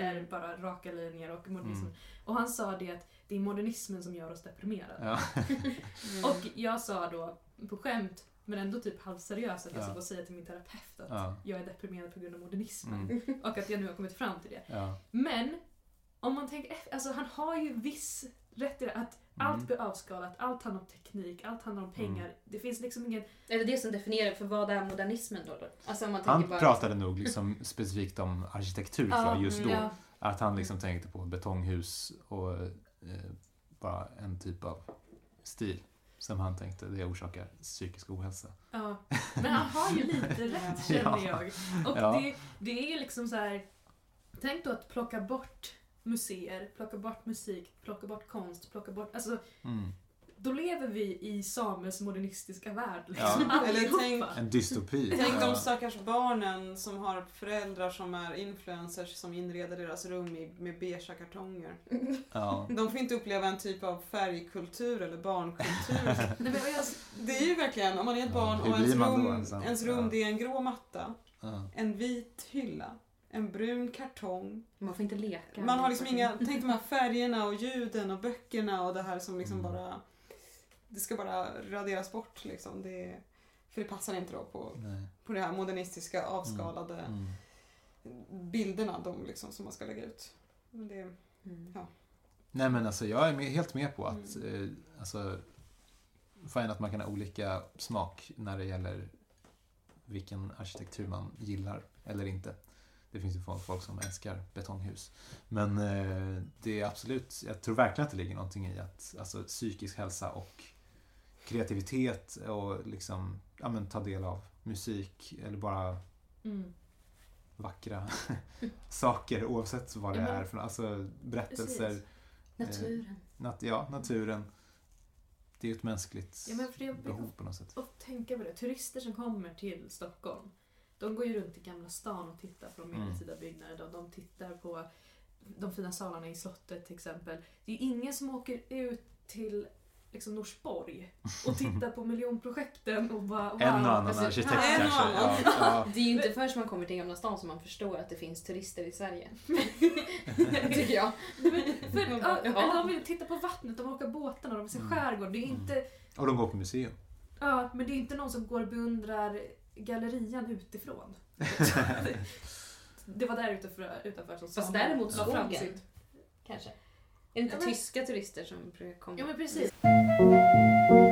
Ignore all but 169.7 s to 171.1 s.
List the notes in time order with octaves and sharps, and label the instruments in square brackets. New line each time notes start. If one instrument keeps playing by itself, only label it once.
[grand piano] A2 [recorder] F5
[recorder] E5
[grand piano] F#3 A#3
[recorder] F5
[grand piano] A2
F#3 A#3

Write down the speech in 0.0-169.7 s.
är bara raka linjer och modernism. Mm. Och han sa det att det är modernismen som gör oss deprimerade. Ja. Mm. Och jag sa då på skämt, men ändå typ halvseriöst, att jag Ja. ska gå och säga till min terapeut att Ja. jag är deprimerad på grund av modernismen. Mm. Och att jag nu har kommit fram till det. Ja. Men om man tänker alltså han har ju viss rätt i det, att allt Mm. blir avskalat, allt handlar om teknik, allt handlar om pengar. Mm. Det finns liksom ingen... Är det det som definierar för vad är modernismen då? då? Alltså om man Han bara... pratade nog liksom specifikt om arkitektur tror jag, just då. ja. Att han liksom tänkte på betonghus och eh, bara en typ av stil som han tänkte det orsakar psykisk ohälsa. Ja. Men han har ju lite rätt känner Ja. jag. Och Ja. det, det är ju liksom så här. Tänk då att plocka bort museer, plocka bort musik, plocka bort konst, plocka bort... Alltså, Mm. då lever vi i Samuels modernistiska värld. Ja. Liksom, Eller allihopa. tänk- En dystopi. Tänk de Ja. stackars barnen som har föräldrar som är influencers som inreder deras rum i, med beiga kartonger. Ja. De får inte uppleva en typ av färgkultur eller barnkultur. Det är ju verkligen, om man är ett Ja, barn hur och ens rum, ens rum Ja. det är en grå matta, Ja. en vit hylla, en brun kartong. Man får inte leka. Man har liksom inga, tänk de här färgerna och ljuden och böckerna och det här som liksom Mm. bara, det ska bara raderas bort liksom. Det, för det passar inte då på, Nej. på det här modernistiska avskalade Mm. bilderna de liksom, som man ska lägga ut. Men det, Mm. Nej men alltså jag är med, helt med på att eh, alltså, fine att man kan ha olika smak när det gäller vilken arkitektur man gillar eller inte. Det finns ju folk som älskar betonghus. Men eh, det är absolut, jag tror verkligen att det ligger någonting i att alltså, psykisk hälsa och kreativitet och liksom, ja men ta del av musik eller bara Mm. vackra saker oavsett vad det men- är för alltså berättelser. Precis. Naturen. Nat ja, naturen. Det är ju ett mänskligt Ja, behov på något sätt. och tänka på det. Turister som kommer till Stockholm, de går ju runt i Gamla stan och tittar på de Mm. medeltida byggnaderna. De, tittar på de fina salarna i slottet till exempel. Det är ju ingen som åker ut till liksom Norsborg och tittar på miljonprojekten och bara wow. En och annan precis. arkitekt Ja, kanske. Ja, annan. ja. Det är ju inte förrän man kommer till Gamla stan som man förstår att det finns turister i Sverige. Tycker jag. För, ja, Ja. eller de vill titta på vattnet, de åker båtarna, de vill se Mm. skärgård. Det är inte, Och de går på museum. ja, men det är inte någon som går och beundrar gallerian utifrån. det var där utanför, utanför som Fast däremot la fram skogen. sitt- Kanske. Är det inte Ja, men- tyska turister som brukar komma Ja, men i precis.